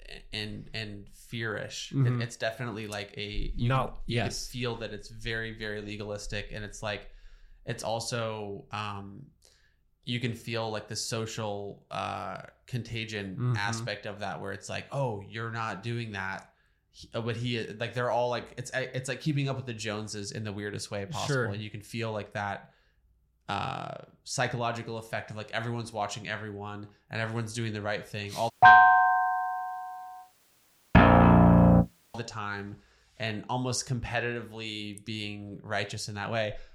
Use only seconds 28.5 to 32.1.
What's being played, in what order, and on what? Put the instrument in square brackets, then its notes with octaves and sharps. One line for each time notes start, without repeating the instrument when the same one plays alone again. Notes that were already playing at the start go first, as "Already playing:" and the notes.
[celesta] F#5 A#5 C6 G6
[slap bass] A#1 F2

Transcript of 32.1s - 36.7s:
the time and almost competitively being righteous in that way.